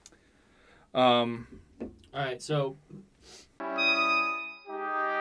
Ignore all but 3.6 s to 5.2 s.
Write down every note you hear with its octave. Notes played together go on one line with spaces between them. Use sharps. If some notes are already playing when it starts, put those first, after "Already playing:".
Already playing: G3 C#4 E4 G4
D#6
G#3 D#4 G4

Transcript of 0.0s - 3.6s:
Um, All right, so